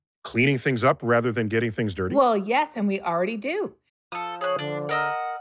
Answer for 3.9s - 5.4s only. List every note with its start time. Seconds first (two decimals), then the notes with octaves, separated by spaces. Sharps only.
4.12 F3 A4 D#6
4.41 G#4 C#5 F#6
4.59 D3 D4
4.89 A#4 D#5 F#5 E6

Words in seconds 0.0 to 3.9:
cleaning things up rather than getting things dirty? Well, yes, and we already do.